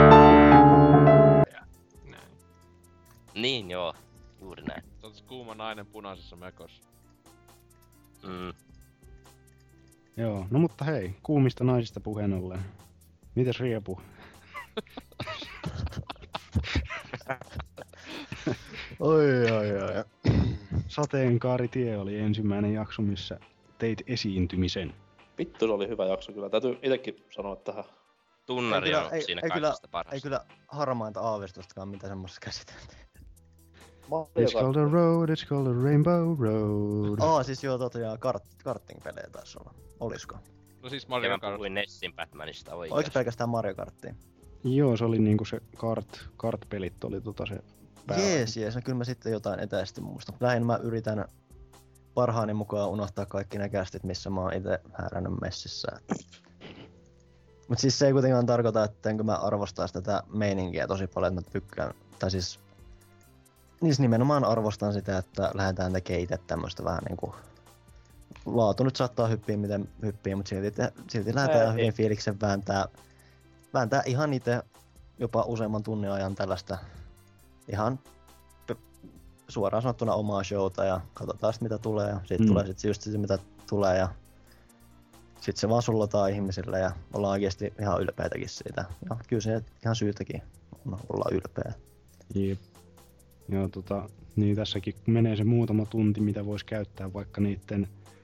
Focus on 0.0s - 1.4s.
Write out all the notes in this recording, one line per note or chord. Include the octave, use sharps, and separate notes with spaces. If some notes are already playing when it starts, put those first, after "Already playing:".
Already playing: D2 A3
D3 A5
D3
C#3 G#5
D2
D2
E5
G#3